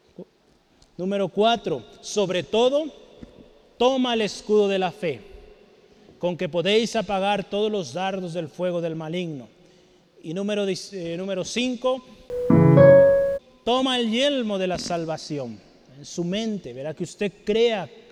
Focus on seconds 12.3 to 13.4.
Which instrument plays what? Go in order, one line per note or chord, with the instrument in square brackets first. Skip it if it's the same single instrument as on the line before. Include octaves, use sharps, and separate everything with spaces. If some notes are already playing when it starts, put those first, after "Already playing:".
Already playing: [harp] B4
[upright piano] C#3 E3
[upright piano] F#2 [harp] C#5